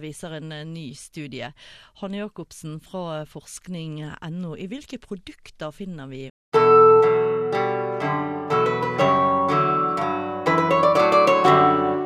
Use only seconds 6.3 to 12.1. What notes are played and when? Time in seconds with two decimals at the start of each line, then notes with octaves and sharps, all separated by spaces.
6.53 E2 B2 A4
7.02 E2 B2 F#3
7.52 B2 G3
8.00 F#2 D3 G3
8.50 E2 B2 F#3 A4
8.66 B4
8.82 B4
8.98 F#2 C#3 G3 C#5
9.48 E2 D3 F#3
9.97 G2 F#3
10.46 F#2 E3 B4
10.58 B4
10.71 C#5
10.83 D5
10.95 A2 F#3 D5
11.12 D5
11.27 C#5
11.44 F#2 D3 G3 F#4